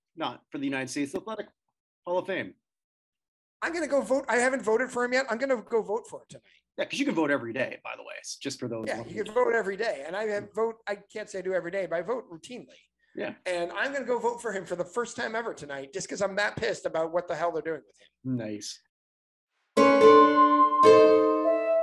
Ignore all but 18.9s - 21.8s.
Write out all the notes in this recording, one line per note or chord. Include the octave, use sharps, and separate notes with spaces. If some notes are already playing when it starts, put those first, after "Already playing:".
C#4 B4 C#5 C6
D4 A4
D#4 A4 C5
E5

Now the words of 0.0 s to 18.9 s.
not for the United States Athletic Hall of Fame. I'm gonna go vote. I haven't voted for him yet. I'm gonna go vote for it tonight. Yeah, because you can vote every day, by the way. It's just for those. Yeah, you can vote every day. And I have vote, I can't say I do every day, but I vote routinely. Yeah. And I'm gonna go vote for him for the first time ever tonight, just because I'm that pissed about what the hell they're doing with him. Nice.